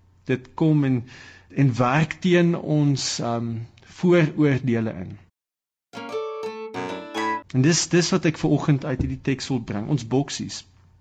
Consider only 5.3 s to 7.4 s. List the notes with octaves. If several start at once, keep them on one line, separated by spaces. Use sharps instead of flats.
A#3 C#4 F5
A4 C#5 D5
A3 A4
F#2 B2
D4 E4
A2 G#5 B5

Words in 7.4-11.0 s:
En dis dis wat ek ver oggend uit hierdie teks wil bring, ons boksies.